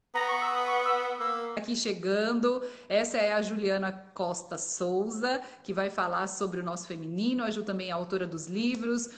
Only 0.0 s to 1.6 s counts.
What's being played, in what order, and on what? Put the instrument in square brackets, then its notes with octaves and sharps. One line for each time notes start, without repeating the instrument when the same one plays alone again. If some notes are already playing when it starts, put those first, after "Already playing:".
[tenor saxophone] B3 [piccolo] A#5
[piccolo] C#6
E6
D#6
C#6
E6
[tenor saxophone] A#3 [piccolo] E6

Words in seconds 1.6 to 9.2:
aqui chegando. Essa é a Juliana Costa Souza, que vai falar sobre o nosso feminino. A Ju também é autora dos livros.